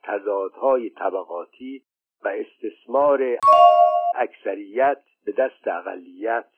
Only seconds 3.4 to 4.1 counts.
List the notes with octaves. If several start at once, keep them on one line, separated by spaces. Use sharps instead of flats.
C#6
D#5
F5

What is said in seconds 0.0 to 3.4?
تضادهای طبقاتی و استثمار